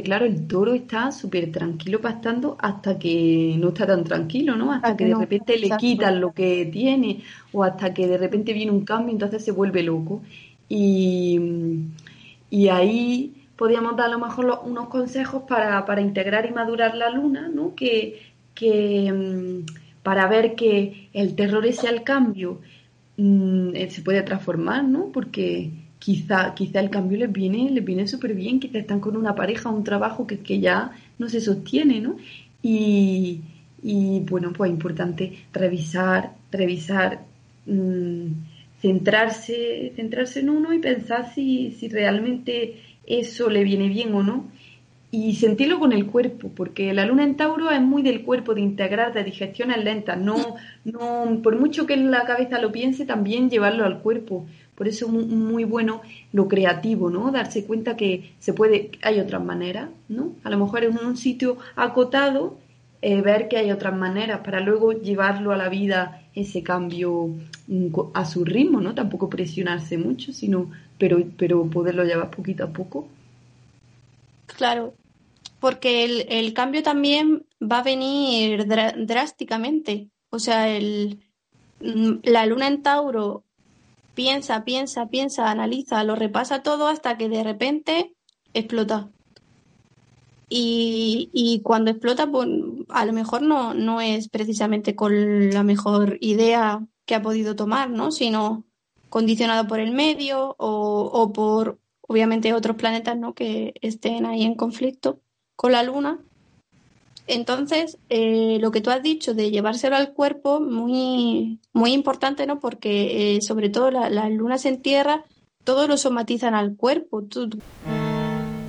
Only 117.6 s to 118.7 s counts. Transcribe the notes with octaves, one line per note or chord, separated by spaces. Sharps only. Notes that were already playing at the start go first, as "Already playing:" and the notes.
D#3 A3